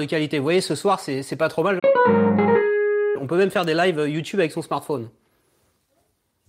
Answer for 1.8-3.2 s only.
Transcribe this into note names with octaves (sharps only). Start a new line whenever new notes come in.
C#5
B4
G#2 F#3 A#4
G#4
A#4
G#4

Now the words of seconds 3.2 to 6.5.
On peut même faire des lives YouTube avec son smartphone.